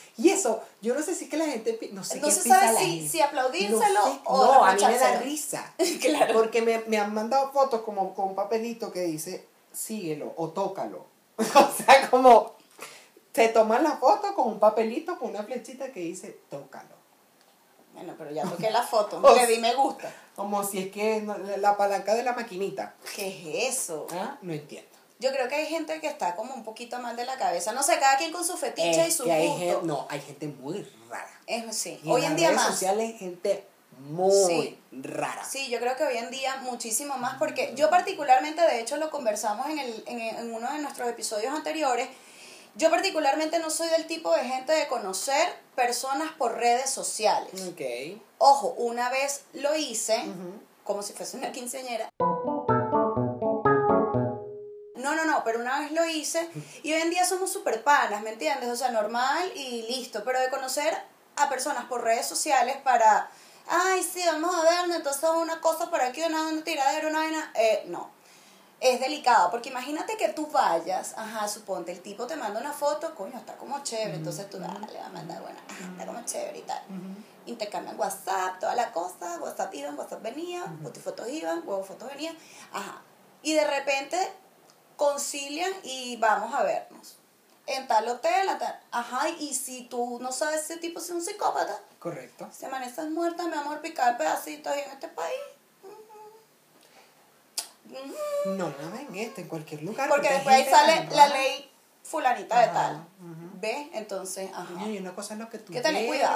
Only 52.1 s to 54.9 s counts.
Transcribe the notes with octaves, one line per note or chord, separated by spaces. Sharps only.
F3 B4
B3 D4
B2 A4
A3 D4
B2
A3 C#4
C#3 G#4
F#3 A3 C#4
B2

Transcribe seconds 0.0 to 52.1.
Y eso, yo no sé si es que la gente, no sé No qué se piensa sabe la si- gente. si aplaudírselo No sé, o No, a mí me da risa. Claro. Porque me, me han mandado fotos como con un papelito que dice, síguelo o tócalo. o sea, como, se toman la foto con un papelito con una flechita que dice, tócalo. Bueno, pero ya toqué la foto. O Le di me gusta. Como si es que no- la palanca de la maquinita. ¿Qué es eso? ¿Ah? No entiendo. Yo creo que hay gente que está como un poquito mal de la cabeza. No sé, cada quien con su fetiche y su que hay gusto. gente, no, hay gente muy rara. Es- sí. Y Hoy las en día redes más. sociales gente muy Sí. rara. Sí, yo creo que hoy en día muchísimo más, porque yo particularmente, de hecho lo conversamos en, el, en, en uno de nuestros episodios anteriores, yo particularmente no soy del tipo de gente de conocer personas por redes sociales. Ok. Ojo, una vez lo hice, como si fuese una quinceañera.